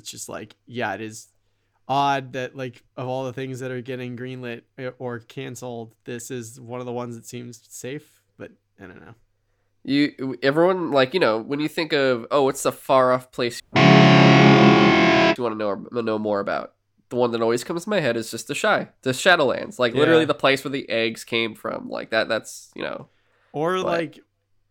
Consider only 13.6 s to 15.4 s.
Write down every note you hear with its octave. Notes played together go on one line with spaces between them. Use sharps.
C#3 F3 G#3 E4 F#4